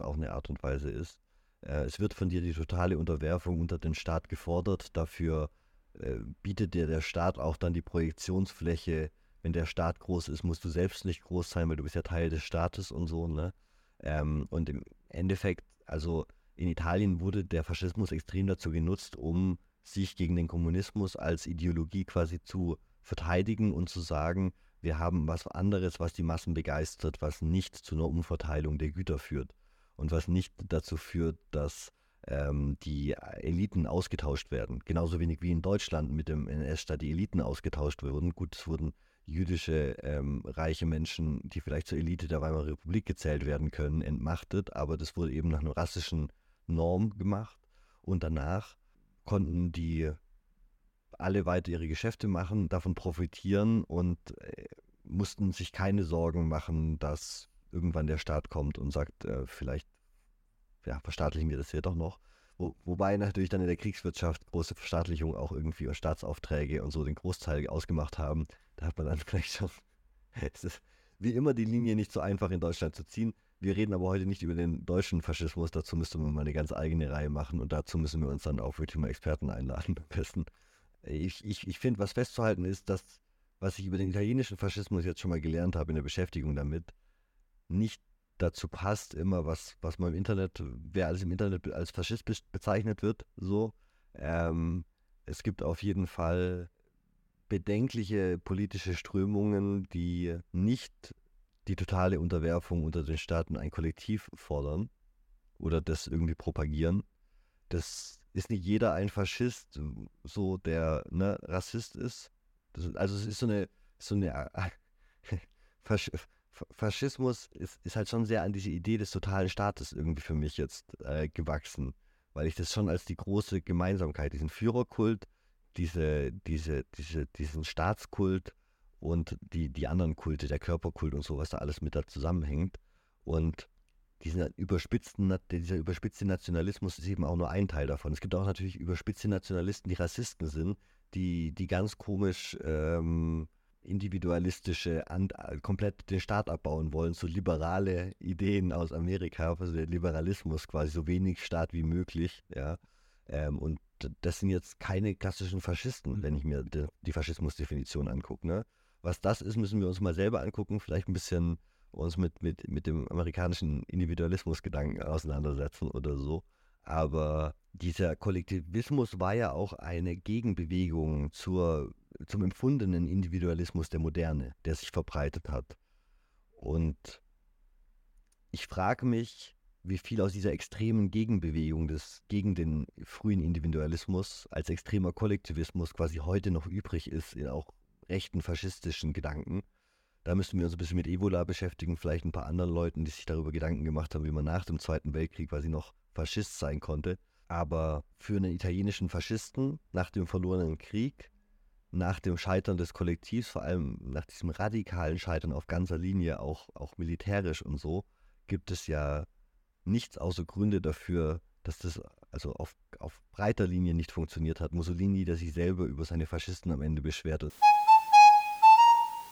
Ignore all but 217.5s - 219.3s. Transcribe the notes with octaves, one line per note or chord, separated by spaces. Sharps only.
G#5
A5
G#5
A5
A#5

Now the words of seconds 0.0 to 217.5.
auf eine Art und Weise ist. Äh, es wird von dir die totale Unterwerfung unter den Staat gefordert. Dafür äh, bietet dir der Staat auch dann die Projektionsfläche wenn der Staat groß ist, musst du selbst nicht groß sein, weil du bist ja Teil des Staates und so, ne? Ähm, und im Endeffekt, also in Italien wurde der Faschismus extrem dazu genutzt, um sich gegen den Kommunismus als Ideologie quasi zu verteidigen und zu sagen, wir haben was anderes, was die Massen begeistert, was nicht zu einer Umverteilung der Güter führt und was nicht dazu führt, dass ähm, die Eliten ausgetauscht werden. Genauso wenig wie in Deutschland mit dem NS-Staat die Eliten ausgetauscht wurden. Gut, es wurden jüdische ähm, reiche Menschen, die vielleicht zur Elite der Weimarer Republik gezählt werden können, entmachtet, aber das wurde eben nach einer rassischen Norm gemacht und danach konnten die alle weiter ihre Geschäfte machen, davon profitieren und äh, mussten sich keine Sorgen machen, dass irgendwann der Staat kommt und sagt, äh, vielleicht ja, verstaatlichen wir das hier doch noch. Wo, wobei natürlich dann in der Kriegswirtschaft große Verstaatlichungen auch irgendwie Staatsaufträge und so den Großteil ausgemacht haben. Da hat man dann vielleicht schon. es ist wie immer die Linie nicht so einfach in Deutschland zu ziehen. Wir reden aber heute nicht über den deutschen Faschismus. Dazu müsste man mal eine ganz eigene Reihe machen und dazu müssen wir uns dann auch wirklich mal Experten einladen am besten. Ich, ich, ich finde, was festzuhalten ist, dass, was ich über den italienischen Faschismus jetzt schon mal gelernt habe in der Beschäftigung damit, nicht dazu passt, immer was, was man im Internet, wer alles im Internet als Faschist bezeichnet wird, so. Ähm, es gibt auf jeden Fall bedenkliche politische Strömungen, die nicht die totale Unterwerfung unter den Staaten ein Kollektiv fordern oder das irgendwie propagieren. Das ist nicht jeder ein Faschist, so der ne, Rassist ist. Das, also es ist so eine, so eine Fasch, Faschismus ist, ist halt schon sehr an diese Idee des totalen Staates irgendwie für mich jetzt äh, gewachsen, weil ich das schon als die große Gemeinsamkeit, diesen Führerkult, diese, diese, diese, diesen Staatskult und die, die anderen Kulte, der Körperkult und so, was da alles mit da zusammenhängt. Und diesen überspitzten, dieser überspitzte Nationalismus ist eben auch nur ein Teil davon. Es gibt auch natürlich überspitzte Nationalisten, die Rassisten sind, die, die ganz komisch ähm, individualistische, and, komplett den Staat abbauen wollen, so liberale Ideen aus Amerika, also der Liberalismus quasi, so wenig Staat wie möglich, ja. Ähm, und das sind jetzt keine klassischen Faschisten, wenn ich mir die, die Faschismusdefinition angucke. Ne? Was das ist, müssen wir uns mal selber angucken, vielleicht ein bisschen uns mit, mit, mit dem amerikanischen Individualismusgedanken auseinandersetzen oder so. Aber dieser Kollektivismus war ja auch eine Gegenbewegung zur, zum empfundenen Individualismus der Moderne, der sich verbreitet hat. Und ich frage mich, wie viel aus dieser extremen Gegenbewegung des, gegen den frühen Individualismus als extremer Kollektivismus quasi heute noch übrig ist, in auch rechten faschistischen Gedanken. Da müssten wir uns ein bisschen mit Evola beschäftigen, vielleicht ein paar anderen Leuten, die sich darüber Gedanken gemacht haben, wie man nach dem Zweiten Weltkrieg quasi noch Faschist sein konnte. Aber für einen italienischen Faschisten nach dem verlorenen Krieg, nach dem Scheitern des Kollektivs, vor allem nach diesem radikalen Scheitern auf ganzer Linie, auch, auch militärisch und so, gibt es ja nichts außer Gründe dafür, dass das also auf, auf breiter Linie nicht funktioniert hat. Mussolini, der sich selber über seine Faschisten am Ende beschwert und